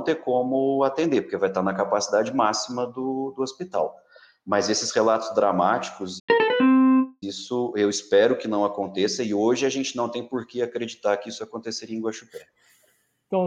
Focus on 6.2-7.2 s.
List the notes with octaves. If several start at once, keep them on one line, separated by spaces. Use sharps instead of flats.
A#4
A4
B4
C4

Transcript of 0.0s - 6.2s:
ter como atender, porque vai estar na capacidade máxima do, do hospital. Mas esses relatos dramáticos,